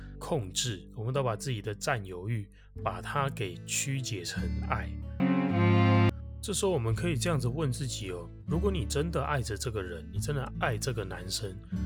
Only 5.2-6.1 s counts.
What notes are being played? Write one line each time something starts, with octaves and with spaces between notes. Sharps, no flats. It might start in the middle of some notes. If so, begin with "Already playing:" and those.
Already playing: C#3 F#3 C4
G#2 F3 C4 F4